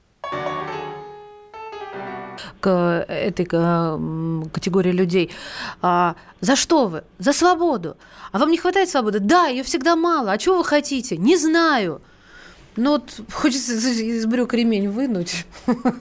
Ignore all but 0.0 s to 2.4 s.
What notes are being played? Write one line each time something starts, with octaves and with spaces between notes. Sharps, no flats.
C#5
D#2 D3 F#3 D5
C#5
G4
A4
G#4
A4
G#4
G4
C2 B2 G3 G4
F#4
F#4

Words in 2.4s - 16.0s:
к этой категории людей. А, за что вы? За свободу. А вам не хватает свободы? Да, ее всегда мало. А чего вы хотите? Не знаю. Ну, вот хочется из брюк ремень вынуть,